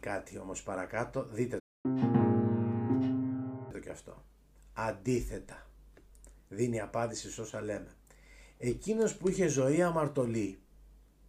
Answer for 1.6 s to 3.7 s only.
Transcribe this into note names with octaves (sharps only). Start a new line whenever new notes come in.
C3
A#2
A#2
G#2
C3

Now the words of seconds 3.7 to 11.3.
το και αυτό. Αντίθετα, δίνει απάντηση σε όσα λέμε. Εκείνος που είχε ζωή αμαρτωλή,